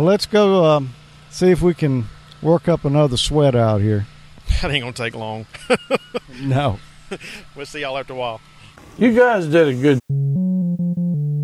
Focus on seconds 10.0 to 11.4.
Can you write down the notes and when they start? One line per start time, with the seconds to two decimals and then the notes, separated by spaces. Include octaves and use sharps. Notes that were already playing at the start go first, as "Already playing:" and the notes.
10.09 C#3
10.36 F#3
10.62 F3
10.79 F3
10.97 F3
11.14 D3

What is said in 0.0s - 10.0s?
let's go um, see if we can work up another sweat out here. That ain't gonna take long. No. we'll see y'all after a while. You guys did a good